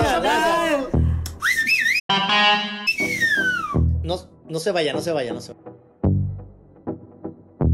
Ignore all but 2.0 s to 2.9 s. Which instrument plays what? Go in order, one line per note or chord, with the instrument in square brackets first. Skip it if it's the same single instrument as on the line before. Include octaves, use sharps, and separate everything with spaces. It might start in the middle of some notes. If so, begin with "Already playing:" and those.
[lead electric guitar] G3
G#3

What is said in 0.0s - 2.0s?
Gracias,